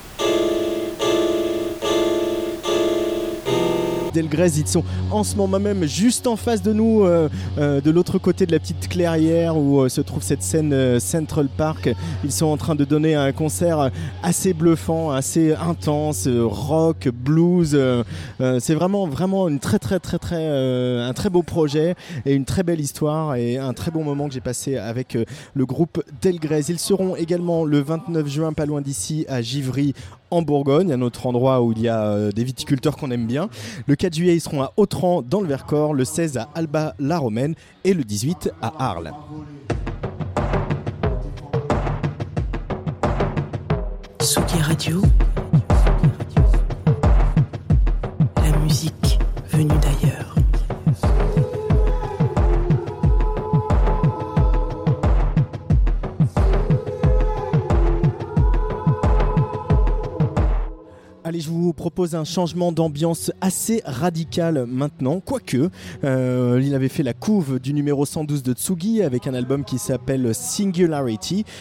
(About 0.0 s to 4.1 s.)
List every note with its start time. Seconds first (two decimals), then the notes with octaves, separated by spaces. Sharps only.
0.19 A2 G#3 D4 F4
1.00 A2 G#3 D4 F4
1.82 A2 G#3 D4 F4
2.64 A2 G#3 D4 F4
3.46 C2 C3 F3 G#3 B3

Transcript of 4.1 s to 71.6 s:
Delgrès, ils sont en ce moment même juste en face de nous, euh, euh, de l'autre côté de la petite clairière où euh, se trouve cette scène Central Park. Ils sont en train de donner un concert assez bluffant, assez intense, rock, blues. Euh, c'est vraiment, très, très, très, très, euh, un très beau projet et une très belle histoire et un très bon moment que j'ai passé avec euh, le groupe Delgrès. Ils seront également le 29 juin, pas loin d'ici, à Givry, en Bourgogne, un autre endroit où il y a des viticulteurs qu'on aime bien. Le 4 juillet, ils seront à Autran, dans le Vercors, le 16 à Alba-la-Romaine et le 18 à Arles. Radio. Propose un changement d'ambiance assez radical maintenant, quoique euh, il avait fait la couve du numéro 112 de Tsugi avec un album qui s'appelle Singularity,